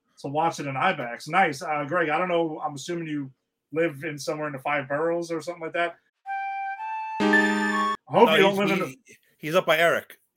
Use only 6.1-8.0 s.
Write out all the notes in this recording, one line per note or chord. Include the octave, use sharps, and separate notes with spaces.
G5
A5
G#3 D#4 G4
A6
C#6